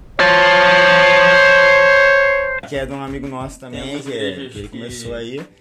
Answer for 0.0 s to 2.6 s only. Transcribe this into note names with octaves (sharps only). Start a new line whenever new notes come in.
C5 C#5 A5